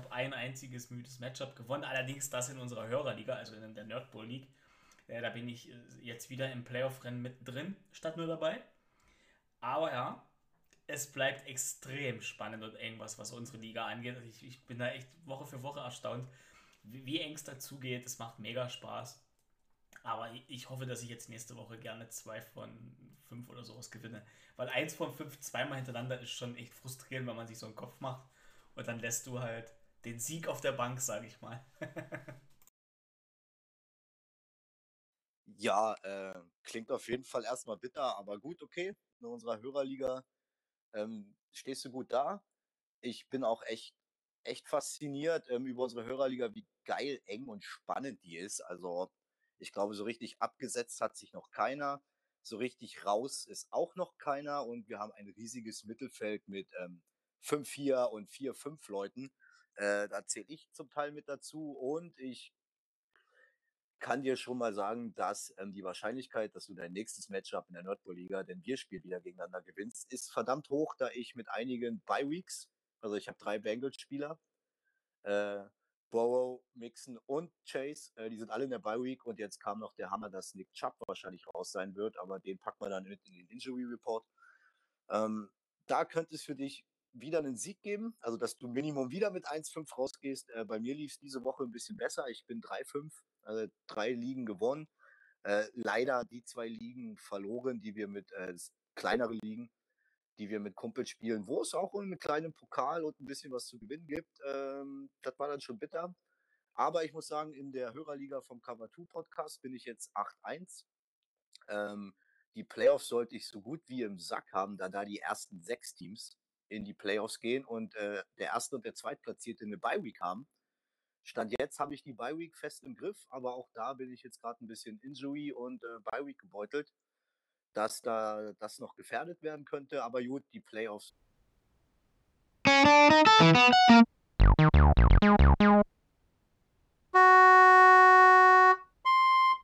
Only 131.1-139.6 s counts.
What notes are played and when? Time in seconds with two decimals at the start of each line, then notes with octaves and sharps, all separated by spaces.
132.67 C#4
132.85 D4
133.10 D#4
133.26 A4
133.40 E3
133.55 B3
133.73 F#5
133.89 A#3
134.40 G1
134.59 D#3
134.74 D2
134.97 A#1
135.10 F#1
135.22 G#3
135.39 C#2
135.60 G#3
137.15 F#4
139.05 C6